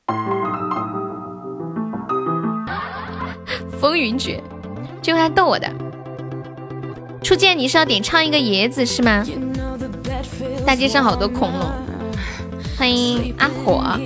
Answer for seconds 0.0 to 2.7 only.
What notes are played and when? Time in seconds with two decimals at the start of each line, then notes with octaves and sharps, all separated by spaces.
0.08 A2 C6
0.26 G3
0.31 C6
0.42 B1 D#6
0.54 E6
0.59 B1
0.71 C6
0.76 A2 D#6
0.93 G3
1.10 B1
1.25 B1
1.43 C3
1.59 E3
1.76 A3
1.93 C2
2.09 C3 D#6
2.26 E3
2.43 A3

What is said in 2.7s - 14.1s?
风云决，这回还逗我的。初见你是要点唱一个椰子是吗？大街上好多恐龙。欢迎阿火、